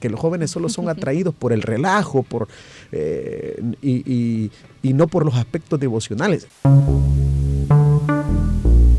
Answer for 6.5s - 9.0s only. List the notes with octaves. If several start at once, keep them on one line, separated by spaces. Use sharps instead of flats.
C#3
C#2
D3
D4
E1
A#1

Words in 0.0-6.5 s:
que los jóvenes solo son atraídos por el relajo por, eh, y, y, no por los aspectos devocionales.